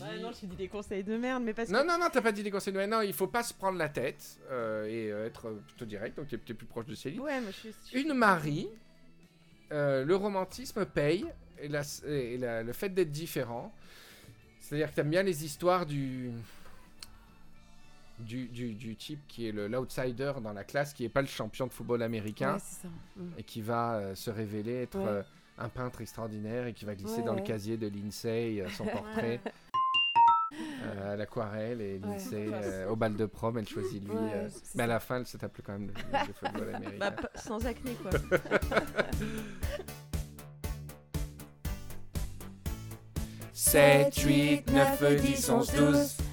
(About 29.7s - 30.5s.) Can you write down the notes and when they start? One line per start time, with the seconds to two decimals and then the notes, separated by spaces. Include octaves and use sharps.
29.74 C6
29.94 F7
30.16 A#5
30.28 E6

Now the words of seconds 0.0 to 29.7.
Ouais, non, je te dis des conseils de merde, mais parce que. Non, non, non, t'as pas dit des conseils de Non, il faut pas se prendre la tête euh, et euh, être plutôt direct, donc t'es, t'es plus proche de Céline. Ouais, moi je suis. Une Marie, euh, le romantisme paye, et, la- et la- le fait d'être différent, c'est-à-dire que t'aimes bien les histoires du... Du, du, du type qui est le, l'outsider dans la classe, qui est pas le champion de football américain, Ouais, c'est ça. Mm. et qui va euh, se révéler être Ouais. euh, un peintre extraordinaire et qui va glisser Ouais, dans le casier de l'INSEE euh, son portrait